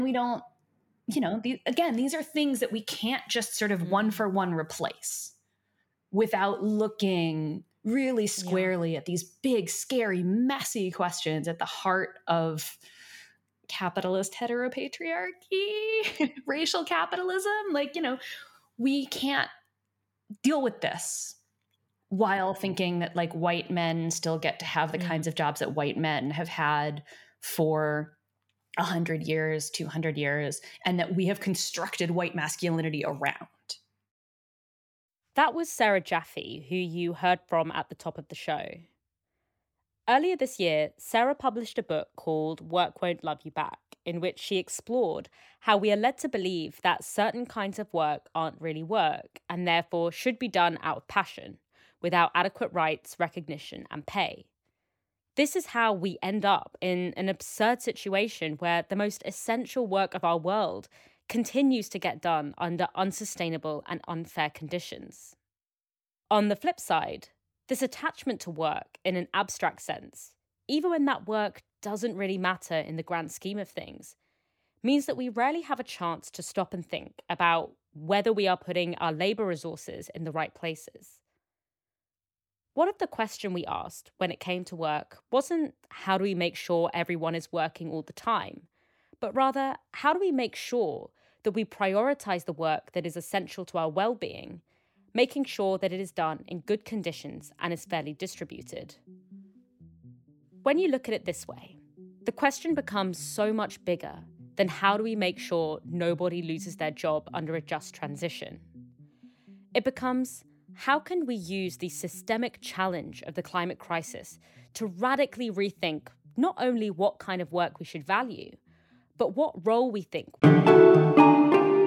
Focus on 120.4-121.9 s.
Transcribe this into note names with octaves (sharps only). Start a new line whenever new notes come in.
D3 D#3 F3 G4 A4
E4 F#4 A4 E5 A5
D#3
D4 G#5 A#5
F4 G4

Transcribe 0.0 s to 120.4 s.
we don't, you know, the, again, these are things that we can't just sort of one for one replace without looking really squarely yeah. at these big, scary, messy questions at the heart of capitalist heteropatriarchy, racial capitalism. Like, you know, we can't deal with this while thinking that like white men still get to have the mm. kinds of jobs that white men have had for 100 years, 200 years, and that we have constructed white masculinity around. That was Sarah Jaffe, who you heard from at the top of the show. Earlier this year, Sarah published a book called Work Won't Love You Back, in which she explored how we are led to believe that certain kinds of work aren't really work and therefore should be done out of passion, without adequate rights, recognition, and pay. This is how we end up in an absurd situation where the most essential work of our world continues to get done under unsustainable and unfair conditions. On the flip side, this attachment to work in an abstract sense, even when that work doesn't really matter in the grand scheme of things, means that we rarely have a chance to stop and think about whether we are putting our labour resources in the right places. What if the question we asked when it came to work wasn't how do we make sure everyone is working all the time, but rather how do we make sure that we prioritize the work that is essential to our well being, making sure that it is done in good conditions and is fairly distributed? When you look at it this way, the question becomes so much bigger than how do we make sure nobody loses their job under a just transition? It becomes how can we use the systemic challenge of the climate crisis to radically rethink not only what kind of work we should value, but what role we think